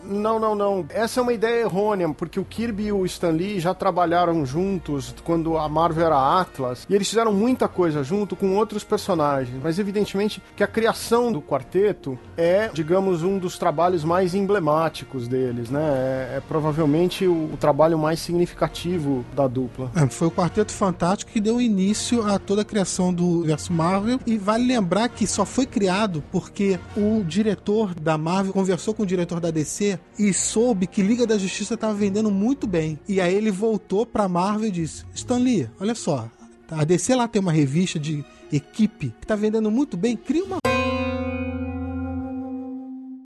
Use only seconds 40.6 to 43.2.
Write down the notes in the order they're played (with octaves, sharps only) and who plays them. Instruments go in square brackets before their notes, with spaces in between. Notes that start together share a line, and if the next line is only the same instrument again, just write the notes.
[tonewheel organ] F2 [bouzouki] B3 [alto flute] C4 [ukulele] C5